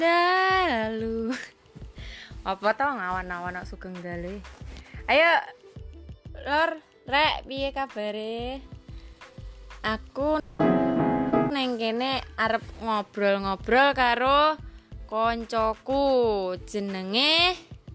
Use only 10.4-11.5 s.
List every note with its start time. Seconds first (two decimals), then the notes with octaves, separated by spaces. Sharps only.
10.59 E2 C#3 F#3 C4 E4 G#4
10.96 E2 C#3 G#3 C4
11.33 C3 D#3 E4 G#4